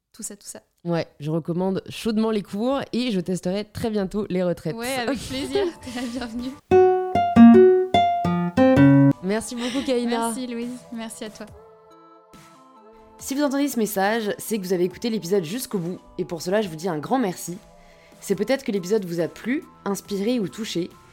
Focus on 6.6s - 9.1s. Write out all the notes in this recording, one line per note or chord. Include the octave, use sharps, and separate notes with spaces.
F#4
F5
A#3
F#4
F5
F3
C4
C#3